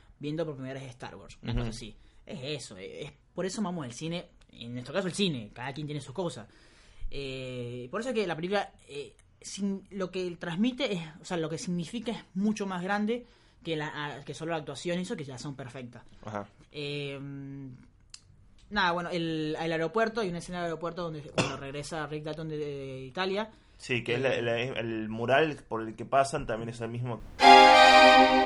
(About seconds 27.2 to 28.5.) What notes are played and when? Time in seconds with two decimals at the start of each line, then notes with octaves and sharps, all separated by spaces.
27.41 C4 D#4 G4 F5 G#5
27.74 D#5 G5